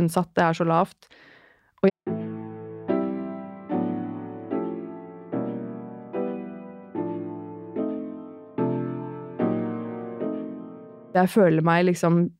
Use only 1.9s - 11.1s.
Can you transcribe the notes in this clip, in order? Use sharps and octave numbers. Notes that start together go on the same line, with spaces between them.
A2 E3 A3
G3 C4 E4 G4
A2 F#3 B3 D4
F3 A3 C#4 E4 G4
B2 G3 A#3 C#4 E4
G3 B3 E4 G4 B4
A2 F3 A3 D4
A3 C4 D#4
C3 F3 A3 D4
A#2 F#3 A#3 D#4 G4
A3 C4 D#4